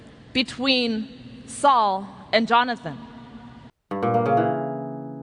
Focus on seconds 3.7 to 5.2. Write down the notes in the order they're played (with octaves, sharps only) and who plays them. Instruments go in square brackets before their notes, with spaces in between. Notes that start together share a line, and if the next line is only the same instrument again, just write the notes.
[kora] G2
A#2
A#3
C#3
E3